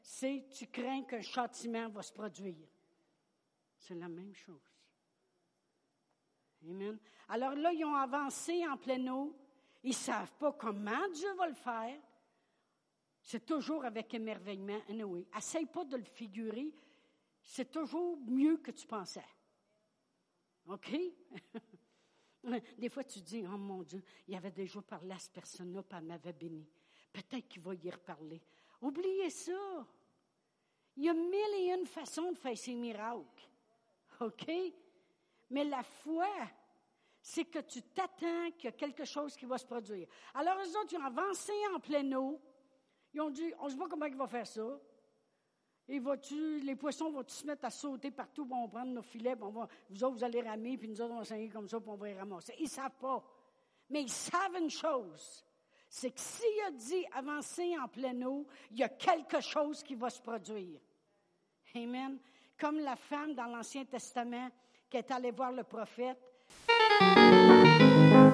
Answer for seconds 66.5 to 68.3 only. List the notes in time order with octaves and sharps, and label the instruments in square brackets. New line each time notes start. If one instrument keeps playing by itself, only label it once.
[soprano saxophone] A#4
A4
G#4
[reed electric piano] F#3 [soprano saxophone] G4
[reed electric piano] A#3 D4 F#4 A#4 [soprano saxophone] G#4
[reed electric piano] F#3 [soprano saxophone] A4
[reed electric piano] A#3 D4 F#4 A#4
[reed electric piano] D#3 [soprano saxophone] A#4
[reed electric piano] G#3 C4 [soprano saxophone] B4
[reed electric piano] D#3
G#3 C4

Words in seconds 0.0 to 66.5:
tu crains qu'un châtiment va se produire. C'est la même chose. Amen. Alors là, ils ont avancé en pleine eau. Ils ne savent pas comment Dieu va le faire. C'est toujours avec émerveillement. Anyway, essaye pas de le figurer. C'est toujours mieux que tu pensais. OK? Des fois, tu dis, oh mon Dieu, il avait déjà parlé à cette personne-là, puis elle m'avait béni. Peut-être qu'il va y reparler. Oubliez ça. Il y a mille et une façons de faire ces miracles. OK? Mais la foi, c'est que tu t'attends qu'il y a quelque chose qui va se produire. Alors, eux autres, ils ont avancé en pleine eau. Ils ont dit, on ne sait pas comment il va faire ça. Et les poissons vont se mettre à sauter partout, vont prendre nos filets, vous autres, vous allez ramer, puis nous autres, on va s'ennuyer comme ça, puis on va les ramasser. Ils ne savent pas. Mais ils savent une chose, c'est que s'il a dit avancer en pleine eau, il y a quelque chose qui va se produire. Amen. Comme la femme dans l'Ancien Testament qui est allée voir le prophète,